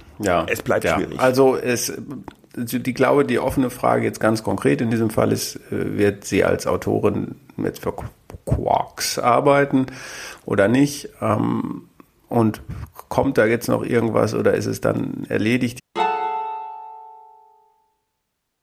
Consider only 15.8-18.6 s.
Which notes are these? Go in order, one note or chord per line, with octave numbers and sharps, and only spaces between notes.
G#4 A4 F#5 A5